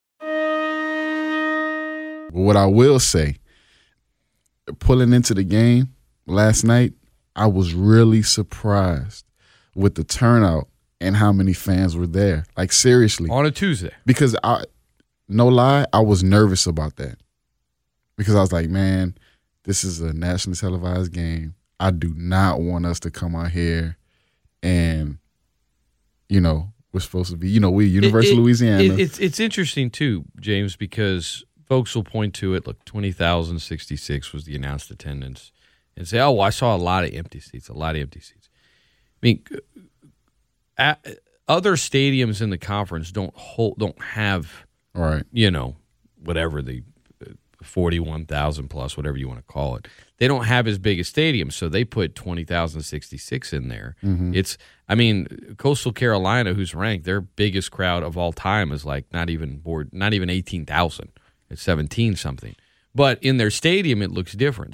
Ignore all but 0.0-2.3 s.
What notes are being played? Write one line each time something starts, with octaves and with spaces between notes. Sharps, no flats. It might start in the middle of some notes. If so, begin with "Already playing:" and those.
D#4 D#5